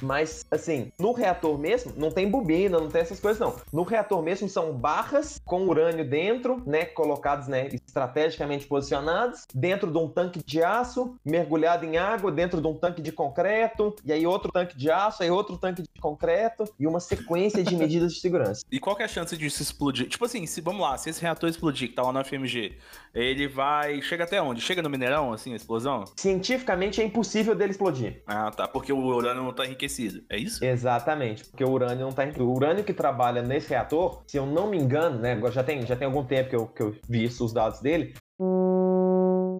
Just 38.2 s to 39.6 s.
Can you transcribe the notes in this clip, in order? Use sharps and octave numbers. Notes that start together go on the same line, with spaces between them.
F#3